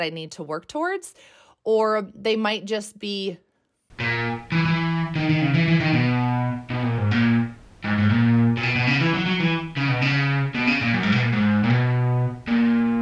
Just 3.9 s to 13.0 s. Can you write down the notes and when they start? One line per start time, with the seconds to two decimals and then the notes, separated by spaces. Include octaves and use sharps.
4.00 A#2
4.52 E3
4.65 E3
5.16 D#3
5.29 D#3
5.42 C#3
5.54 E3
5.68 E3
5.80 D#3
5.94 B2
6.70 B2
6.83 A#2
6.98 G#2
7.11 A#2
7.85 G#2
7.99 G#2
8.10 A#2
8.57 A#2
8.63 B2
8.76 B2
8.87 C#3
9.01 E3
9.14 F#3
9.26 F#3
9.40 E3
9.77 C#3
9.89 B2
10.02 C#3
10.55 B2
10.67 C#3
10.81 A#2
10.93 F#2
11.03 G#2
11.12 B2
11.22 A#2
11.32 G#2
11.64 A#2
11.70 B2
12.48 A#2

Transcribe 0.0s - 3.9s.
I need to work towards. Or they might just be